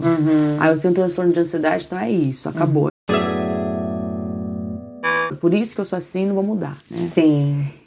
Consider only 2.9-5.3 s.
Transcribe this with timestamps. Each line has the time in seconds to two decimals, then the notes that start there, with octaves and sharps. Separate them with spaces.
3.09 F#2 A2 F#3 B3 G#4 D5 E5
5.03 E3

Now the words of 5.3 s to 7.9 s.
É por isso que eu sou assim, não vou mudar, né? Sim.